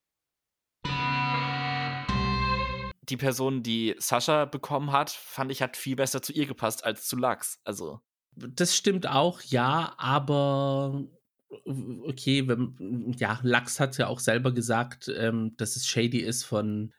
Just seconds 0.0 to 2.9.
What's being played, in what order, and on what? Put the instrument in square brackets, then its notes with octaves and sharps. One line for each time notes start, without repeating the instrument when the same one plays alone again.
[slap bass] C#3 [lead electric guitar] F#4 B4
[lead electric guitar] A#3 F#4
[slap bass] B1 G3 [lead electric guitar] C5